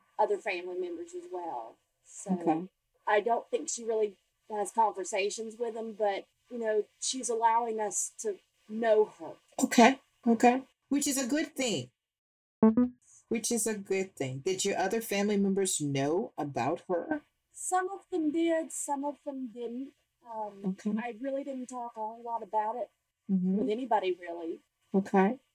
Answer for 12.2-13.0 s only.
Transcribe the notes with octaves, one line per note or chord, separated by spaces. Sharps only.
A3
B3